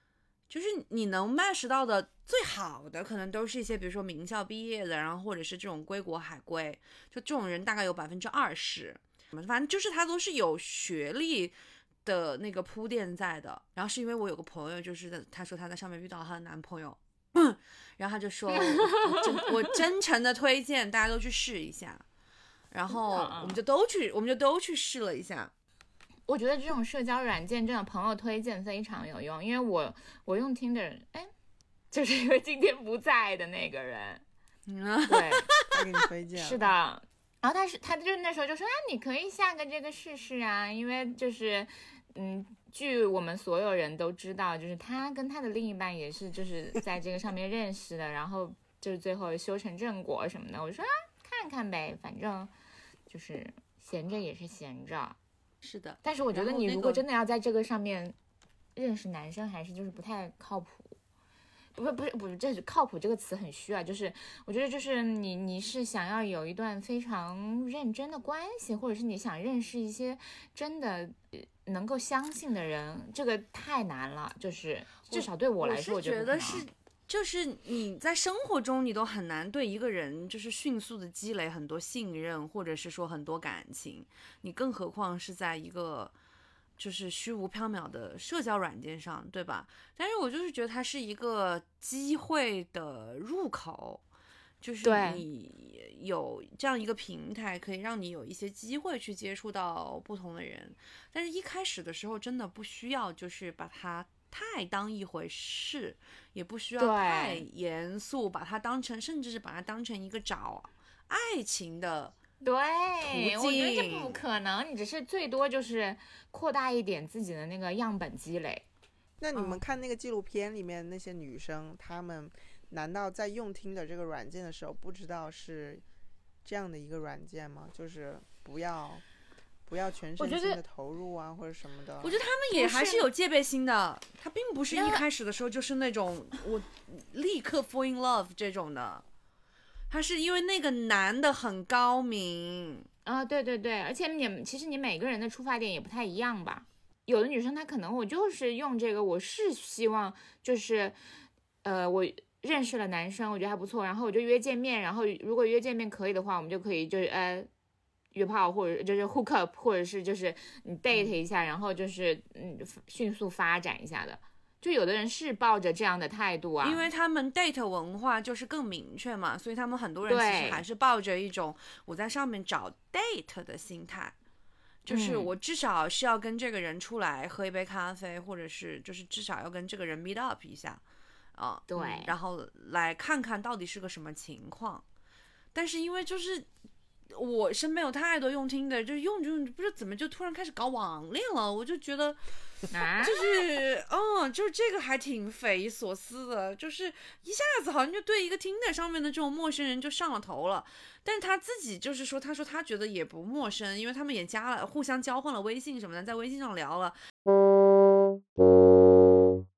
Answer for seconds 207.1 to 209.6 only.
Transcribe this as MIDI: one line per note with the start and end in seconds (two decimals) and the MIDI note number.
207.27 208.12 55
208.39 209.38 42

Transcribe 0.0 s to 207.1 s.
就是你能 match 到的最好的，可能都是一些比如说名校毕业的，然后或者是这种归国海归，就这种人大概有百分之二十，反正就是他都是有学历。的那个铺垫在的，然后是因为我有个朋友，就是在他说他在上面遇到她的男朋友，然后他就说，我我真我真诚的推荐大家都去试一下，然后我们就都去，我们就都去试了一下。我觉得这种社交软件真的朋友推荐非常有用，因为我我用 Tinder，哎，就是因为今天不在的那个人，嗯，对，他给你推荐是的。然后他是他就是那时候就说啊，你可以下个这个试试啊，因为就是嗯，据我们所有人都知道，就是他跟他的另一半也是就是在这个上面认识的，然后就是最后修成正果什么的。我说啊，看看呗，反正就是闲着也是闲着。是的，但是我觉得你如果真的要在这个上面认识男生，还是就是不太靠谱。不是不是不是，这是靠谱这个词很虚啊。就是我觉得就是你你是想要有一段非常认真的关系，或者是你想认识一些真的呃能够相信的人，这个太难了。就是至少对我来说，我是觉得是。就是你在生活中，你都很难对一个人就是迅速的积累很多信任，或者是说很多感情，你更何况是在一个就是虚无缥缈的社交软件上，对吧？但是我就是觉得它是一个机会的入口。就是你有这样一个平台，可以让你有一些机会去接触到不同的人，但是一开始的时候真的不需要，就是把它太当一回事，也不需要太严肃，把它当成，甚至是把它当成一个找爱情的。对，我觉得这不可能，你只是最多就是扩大一点自己的那个样本积累。那你们看那个纪录片里面那些女生，她们难道在用听的这个软件的时候，不知道是这样的一个软件吗？就是不要不要全身心的投入啊，或者什么的。我觉得他们也还是有戒备心的，他并不是一开始的时候就是那种我 立刻 fall in love 这种的，他是因为那个男的很高明。啊，对对对，而且你其实你每个人的出发点也不太一样吧。有的女生她可能我就是用这个，我是希望就是，呃，我认识了男生，我觉得还不错，然后我就约见面，然后如果约见面可以的话，我们就可以就是呃 约炮或者就是 hook up，或者是就是你 date 一下，然后就是嗯迅速发展一下的。就有的人是抱着这样的态度啊，因为他们 date 文化就是更明确嘛，所以他们很多人其实还是抱着一种我在上面找 date 的心态，就是嗯。我至少是要跟这个人出来喝一杯咖啡，或者是就是至少要跟这个人 meet up 一下 啊，对。嗯然后来看看到底是个什么情况。但是因为就是我身边有太多用听的，就用着用着不知道怎么就突然开始搞网恋了，我就觉得。啊，就是，嗯，就是这个还挺匪夷所思的，就是 一下子好像就对一个 Tinder 上面的这种陌生人就上了头了。但是他自己就是说，他说他觉得也不陌生，因为他们也加了，互相交换了微信什么的，在微信上聊了，